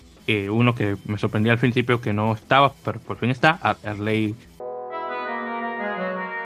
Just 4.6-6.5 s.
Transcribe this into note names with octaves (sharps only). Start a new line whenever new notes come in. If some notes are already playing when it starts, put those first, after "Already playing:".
Already playing: B2 G#3 B3
E4 E5
B3 B4
A#3 A#4
A#3 A#4
A#3 A#4
G#3 G#4
F#3 F#4
A#3 A#4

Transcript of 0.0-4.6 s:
eh, uno que me sorprendía al principio que no estaba, pero por fin está, Arley